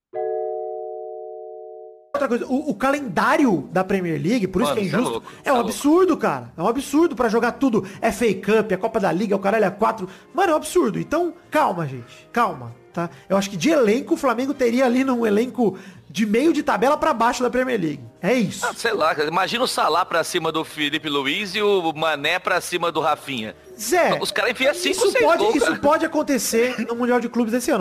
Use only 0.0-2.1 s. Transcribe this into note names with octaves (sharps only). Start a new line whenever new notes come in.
F#4 A4 D#5 F#5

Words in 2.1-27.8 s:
outra coisa. O, o calendário da Premier League, por isso Mano, que é isso é injusto, louco, é, um é louco. absurdo, cara. É um absurdo pra jogar tudo. É FA Cup, é Copa da Liga, é o caralho, é 4. Mano, é um absurdo. Então, calma, gente. Calma, tá? Eu acho que de elenco, o Flamengo teria ali num elenco de meio de tabela pra baixo da Premier League. É isso. Ah, sei lá, imagina o Salah pra cima do Felipe Luiz e o Mané pra cima do Rafinha. Zé, Os caras enfiam cinco, isso pode, gols, isso cara. pode acontecer no Mundial de Clubes desse ano.